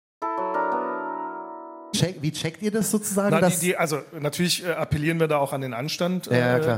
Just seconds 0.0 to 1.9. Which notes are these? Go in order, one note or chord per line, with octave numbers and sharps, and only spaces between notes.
E4 A4
F#3
D4 A#4
B3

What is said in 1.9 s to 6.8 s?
check, wie checkt ihr das sozusagen? Na, die, die, also natürlich äh, appellieren wir da auch an den Anstand ja, äh,